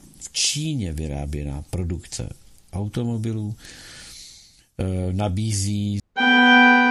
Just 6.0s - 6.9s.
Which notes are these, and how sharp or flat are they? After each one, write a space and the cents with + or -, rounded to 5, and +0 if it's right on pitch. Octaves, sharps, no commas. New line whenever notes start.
B3 +0 G5 +0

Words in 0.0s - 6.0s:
V Číně vyráběná produkce automobilů nabízí